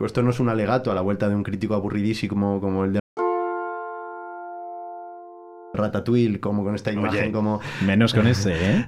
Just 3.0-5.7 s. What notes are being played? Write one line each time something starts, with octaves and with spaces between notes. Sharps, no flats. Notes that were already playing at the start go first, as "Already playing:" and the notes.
F4 A4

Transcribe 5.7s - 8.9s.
Ratatouille, como con esta imagen como... Menos con ese, ¿eh?